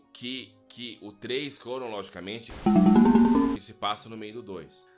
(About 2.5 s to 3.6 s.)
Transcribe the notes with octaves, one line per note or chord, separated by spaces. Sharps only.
G#3
F#3
G#3
A#3
B3
A#3
B3
C#4